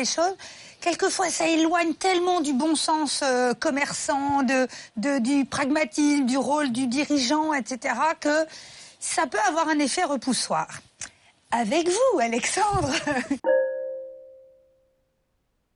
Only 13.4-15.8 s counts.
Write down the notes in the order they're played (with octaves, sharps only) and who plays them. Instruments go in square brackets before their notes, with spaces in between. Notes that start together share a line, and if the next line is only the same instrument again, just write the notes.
[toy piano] E4 C5 D5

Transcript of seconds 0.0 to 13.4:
choses. Quelquefois, ça éloigne tellement du bon sens euh, commerçant, de, de du pragmatisme, du rôle du dirigeant, etc., que ça peut avoir un effet repoussoir. Avec vous, Alexandre,